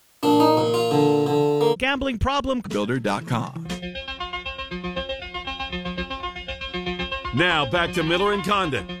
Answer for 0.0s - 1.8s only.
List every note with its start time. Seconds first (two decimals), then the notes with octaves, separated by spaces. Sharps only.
0.23 A#2 D4
0.40 D#4
0.57 A#2
0.74 F4
0.91 D3
1.26 D3
1.61 A#3